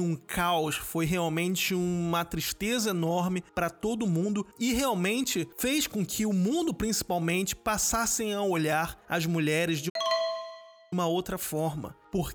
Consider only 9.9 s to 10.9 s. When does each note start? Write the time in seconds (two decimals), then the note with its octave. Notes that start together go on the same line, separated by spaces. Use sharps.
9.95 E5
10.01 C#6
10.06 C6
10.11 E5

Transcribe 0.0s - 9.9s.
um caos, foi realmente uma tristeza enorme para todo mundo e realmente fez com que o mundo principalmente passassem a olhar as mulheres de